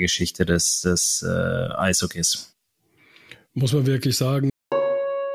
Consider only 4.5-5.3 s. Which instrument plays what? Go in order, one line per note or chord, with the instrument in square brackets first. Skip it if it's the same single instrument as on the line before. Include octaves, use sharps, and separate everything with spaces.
[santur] C#5